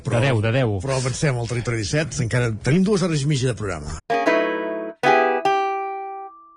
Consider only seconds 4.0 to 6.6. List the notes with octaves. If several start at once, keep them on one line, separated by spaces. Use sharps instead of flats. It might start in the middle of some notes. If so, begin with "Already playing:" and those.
A#3 C#4 G#4
F#3 A3 D#4 E4 B4
B3 E4 G4 G#4
G4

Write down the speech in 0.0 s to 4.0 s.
de deu, de deu. Però avancem al territori 17, encara tenim dues hores i mitja de programa.